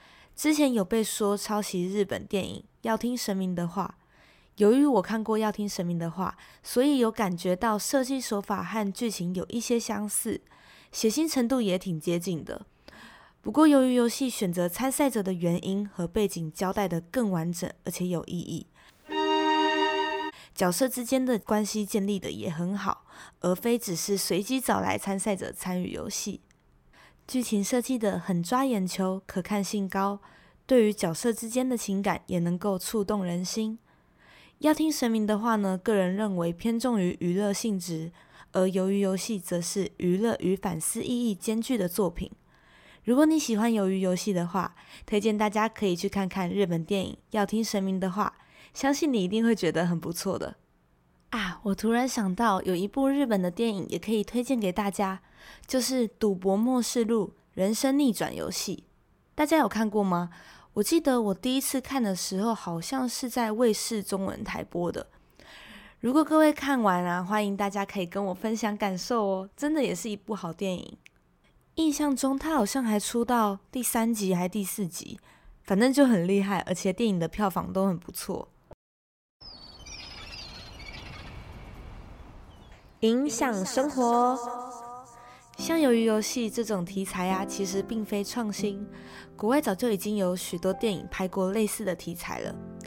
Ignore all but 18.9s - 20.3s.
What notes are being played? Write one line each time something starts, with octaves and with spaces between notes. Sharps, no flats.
D#4 G4 A#5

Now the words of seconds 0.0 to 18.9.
之前有被说抄袭日本电影《要听神明的话》。由于我看过《要听神明的话》，所以有感觉到设计手法和剧情有一些相似，血腥程度也挺接近的。不过，由于游戏选择参赛者的原因和背景交代的更完整，而且有意义，